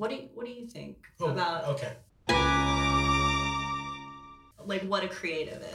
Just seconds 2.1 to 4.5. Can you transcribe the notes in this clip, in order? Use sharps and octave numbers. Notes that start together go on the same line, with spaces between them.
C#2 B4 G#5 A#5 D6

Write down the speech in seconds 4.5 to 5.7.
like what a creative is?